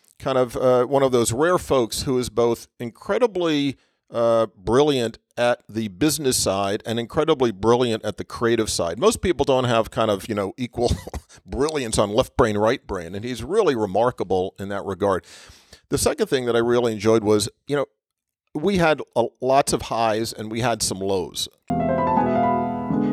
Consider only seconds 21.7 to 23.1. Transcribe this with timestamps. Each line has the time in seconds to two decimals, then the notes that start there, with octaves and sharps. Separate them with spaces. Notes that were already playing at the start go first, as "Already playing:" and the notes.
Already playing: E2 C3 G#3 B3 F5
21.80 E5
21.88 C5
21.98 B5
22.07 A5
22.17 B2 G#3 B3 G#5
22.26 E5
22.35 F5
22.43 B5
22.90 D3 G#3 B3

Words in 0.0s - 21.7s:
kind of uh, one of those rare folks who is both incredibly uh, brilliant at the business side and incredibly brilliant at the creative side. Most people don't have kind of you know equal brilliance on left brain, right brain, and he's really remarkable in that regard. The second thing that I really enjoyed was you know we had lots of highs and we had some lows,